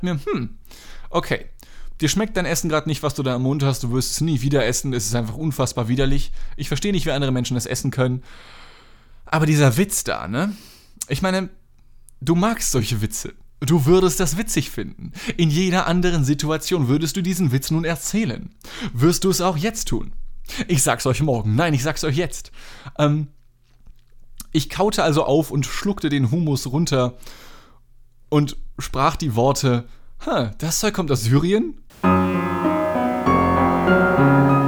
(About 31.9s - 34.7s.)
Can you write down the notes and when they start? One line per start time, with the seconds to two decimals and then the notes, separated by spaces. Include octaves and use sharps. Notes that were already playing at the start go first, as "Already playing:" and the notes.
32.04 F#2 D#6
32.34 F3
32.64 D#4
32.95 B3
33.26 F1 C#6
33.56 F2
33.87 F#3 F6
34.18 C#3
34.49 D#6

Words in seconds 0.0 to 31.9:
mir, hm, okay, dir schmeckt dein Essen gerade nicht, was du da im Mund hast, du wirst es nie wieder essen, es ist einfach unfassbar widerlich. Ich verstehe nicht, wie andere Menschen das essen können. Aber dieser Witz da, ne? Ich meine, du magst solche Witze. Du würdest das witzig finden. In jeder anderen Situation würdest du diesen Witz nun erzählen. Wirst du es auch jetzt tun? Ich sag's euch morgen. Nein, ich sag's euch jetzt. Ähm, ich kaute also auf und schluckte den Humus runter und sprach die Worte, ha, das Zeug kommt aus Syrien?